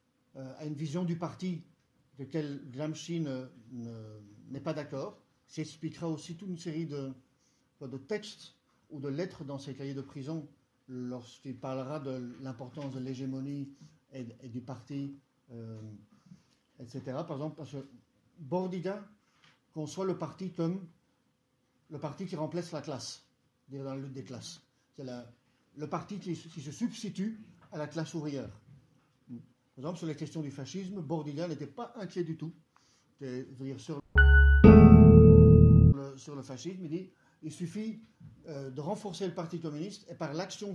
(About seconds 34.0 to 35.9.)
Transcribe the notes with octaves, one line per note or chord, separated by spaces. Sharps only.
C#2 F#6
D#1 E2 G#3 A3 A4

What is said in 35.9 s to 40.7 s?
le, fascisme, il dit il suffit euh, de renforcer le Parti communiste et par l'action